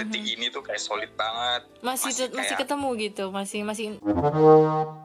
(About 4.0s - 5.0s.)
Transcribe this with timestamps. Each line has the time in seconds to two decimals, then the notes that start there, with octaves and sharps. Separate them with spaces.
4.03 G#2
4.12 F2
4.21 D3
4.30 D#3